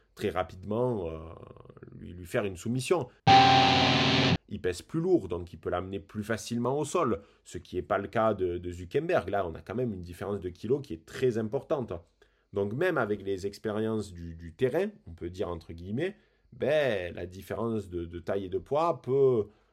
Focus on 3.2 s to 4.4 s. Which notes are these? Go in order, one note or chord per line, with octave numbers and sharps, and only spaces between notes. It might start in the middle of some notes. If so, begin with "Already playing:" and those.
F#2 C3 G5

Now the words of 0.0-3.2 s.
très rapidement euh, lui, faire une soumission.